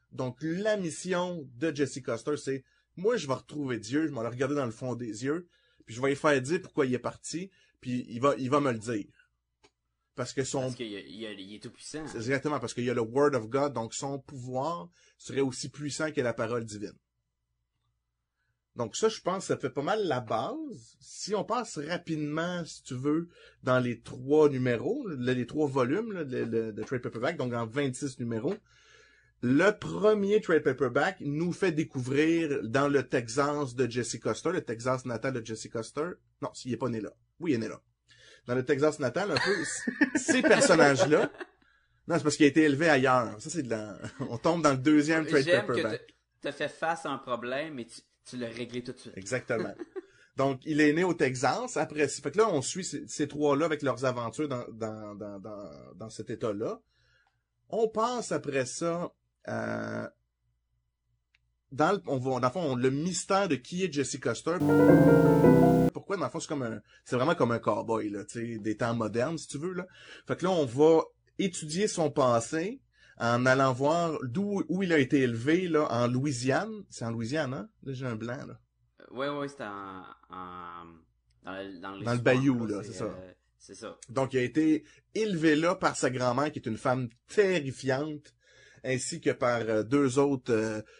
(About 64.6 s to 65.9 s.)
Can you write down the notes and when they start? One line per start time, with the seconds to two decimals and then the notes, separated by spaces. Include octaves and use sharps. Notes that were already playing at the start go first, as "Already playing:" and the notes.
Already playing: G2 D3
64.69 A#4
64.79 B4
64.88 D2 C#3 E3 C5
65.07 A#4
65.25 A4
65.44 C2 C3 E3 B4
65.62 F5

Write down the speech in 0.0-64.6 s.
Donc la mission de Jesse Custer, c'est, moi, je vais retrouver Dieu, je vais le regarder dans le fond des yeux, puis je vais lui faire dire pourquoi il est parti, puis il va, il va me le dire. Parce que son Parce qu'il il est tout puissant. c'est Exactement, parce qu'il y a le Word of God, donc son pouvoir serait aussi puissant que la parole divine. Donc ça, je pense, ça fait pas mal la base. Si on passe rapidement, si tu veux, dans les trois numéros, les trois volumes là, de, de- de Trade Paperback, donc en 26 numéros, le premier Trade Paperback nous fait découvrir dans le Texas de Jesse Custer, le Texas natal de Jesse Custer. Non, s'il est pas né là. Oui, il est né là. Dans le Texas natal, un peu, ces personnages-là. Non, c'est parce qu'il a été élevé ailleurs. Ça, c'est de la... On tombe dans le deuxième Trade Paperback. t'a- t'as fait face à un problème et tu, tu l'as réglé tout de suite. Exactement. Donc, il est né au Texas. Après, fait que là, on suit ces, ces trois-là avec leurs aventures dans, dans, dans, dans, dans cet état-là. On passe après ça euh, dans le, on va, dans le fond, on- le mystère de qui est Jesse Custer.